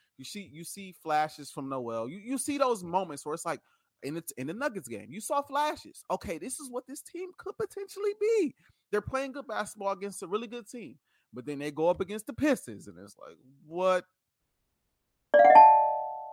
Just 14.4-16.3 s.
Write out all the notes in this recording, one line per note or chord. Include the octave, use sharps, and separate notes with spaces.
D5
F5
F#5
D#5
A5